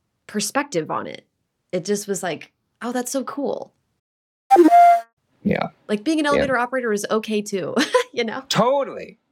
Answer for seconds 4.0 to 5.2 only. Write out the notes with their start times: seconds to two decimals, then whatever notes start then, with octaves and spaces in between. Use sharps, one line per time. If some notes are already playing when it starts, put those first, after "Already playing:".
4.51 G5
4.57 F4
4.64 D#4
4.70 F5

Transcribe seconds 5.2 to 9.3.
Yeah. Like being an elevator yeah. operator is okay too, you know? Totally.